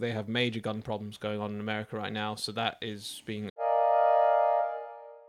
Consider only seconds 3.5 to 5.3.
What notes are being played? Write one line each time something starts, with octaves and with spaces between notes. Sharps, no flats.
A#4 D5 D#5 F5 G#5